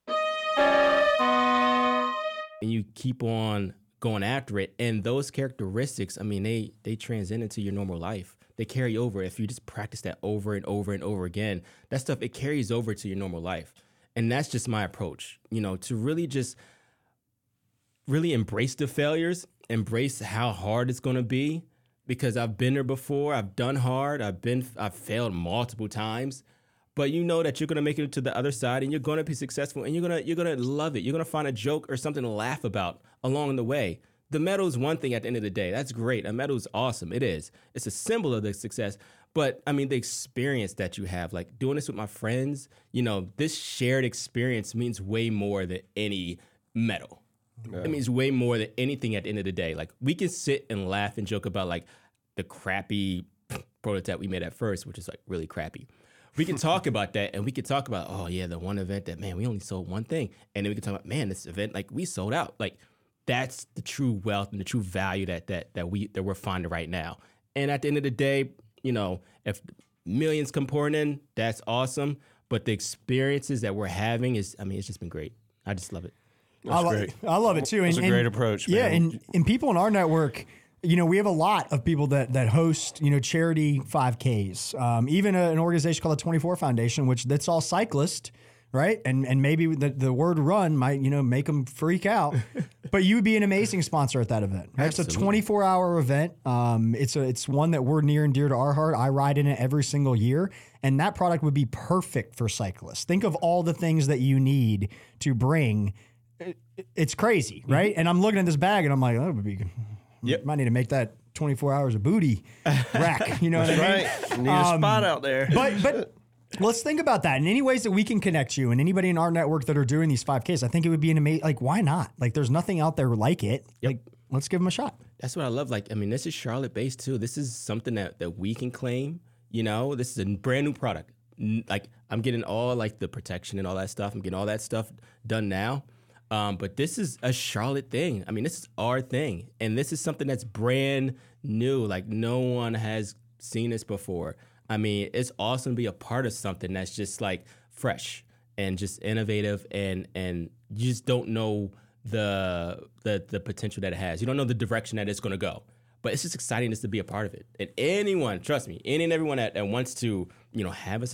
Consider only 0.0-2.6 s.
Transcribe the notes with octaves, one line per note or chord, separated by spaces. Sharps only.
D#5
F3 G3 C#4 D5
B3 C6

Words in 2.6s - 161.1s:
and you keep on going after it. And those characteristics, I mean, they they transcend into your normal life. They carry over if you just practice that over and over and over again. That stuff it carries over to your normal life, and that's just my approach. You know, to really just really embrace the failures, embrace how hard it's going to be because I've been there before. I've done hard. I've been I've failed multiple times. But you know that you're going to make it to the other side and you're going to be successful and you're going to you're going to love it. You're going to find a joke or something to laugh about along the way. The medal is one thing at the end of the day. That's great. A medal is awesome. It is. It's a symbol of the success. But I mean, the experience that you have, like doing this with my friends, you know, this shared experience means way more than any medal. It means way more than anything at the end of the day. Like we can sit and laugh and joke about like the crappy prototype we made at first, which is like really crappy. We can talk about that and we can talk about, oh yeah, the one event that man, we only sold one thing. And then we can talk about, man, this event, like we sold out. Like that's the true wealth and the true value that that that we that we're finding right now. And at the end of the day, you know, if millions come pouring in, that's awesome. But the experiences that we're having is, I mean, it's just been great. I just love it. I, lo- great. I love it too. It's a great approach, Man. Yeah, and and people in our network, you know, we have a lot of people that that host, you know, charity 5Ks. Um, even a, an organization called the 24 Foundation, which that's all cyclists, right? And and maybe the, the word run might you know make them freak out, but you would be an amazing sponsor at that event. Right? It's a 24 hour event. Um, it's a it's one that we're near and dear to our heart. I ride in it every single year, and that product would be perfect for cyclists. Think of all the things that you need to bring it's crazy, right? And I'm looking at this bag and I'm like, oh, that would be. Yep. Might need to make that 24 hours of booty rack. You know what I mean? Right. Need a spot out there. But but let's think about that. In any ways that we can connect you and anybody in our network that are doing these 5Ks, I think it would be an amazing. Like, why not? Like, there's nothing out there like it. Like, let's give them a shot. That's what I love. Like, I mean, this is Charlotte based too. This is something that, that we can claim. You know, this is a brand new product. like I'm getting all like the protection and all that stuff. I'm getting all that stuff done now. Um, but this is a Charlotte thing. I mean, this is our thing, and this is something that's brand new. Like no one has seen this before. I mean, it's awesome to be a part of something that's just like fresh and just innovative, and and you just don't know the the the potential that it has. You don't know the direction that it's going to go. But it's just exciting just to be a part of it. And anyone, trust me, any and everyone that, that wants to, you know, have us